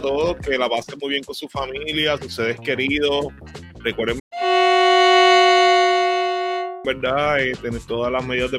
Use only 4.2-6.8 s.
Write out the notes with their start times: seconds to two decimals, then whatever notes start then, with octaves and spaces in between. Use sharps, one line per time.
4.38 F#4 F5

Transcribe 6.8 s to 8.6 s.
¿verdad?, eh, tener todas las medidas de